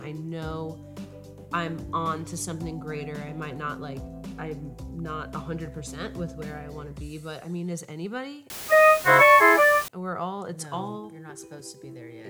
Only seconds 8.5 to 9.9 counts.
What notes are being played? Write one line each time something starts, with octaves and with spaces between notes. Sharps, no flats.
D#5 D#6
G#2 C#3 E4 F#4 C5
D5 A5 C#6
E4 G#4 A4 G#5 C6
D5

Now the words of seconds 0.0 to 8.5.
I know I'm on to something greater. I might not like I'm not 100% with where I want to be, but I mean, is anybody?